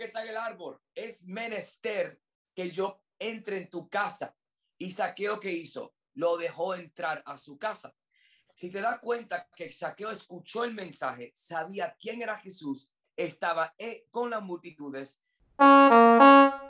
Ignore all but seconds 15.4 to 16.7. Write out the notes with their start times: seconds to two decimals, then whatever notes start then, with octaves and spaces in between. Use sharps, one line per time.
15.60 C#4
15.90 A#3
16.20 C#4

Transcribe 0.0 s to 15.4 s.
estás en el árbol, es menester que yo entre en tu casa. Y Saqueo, ¿qué hizo? Lo dejó entrar a su casa. Si te das cuenta que Saqueo escuchó el mensaje, sabía quién era Jesús, estaba eh, con las multitudes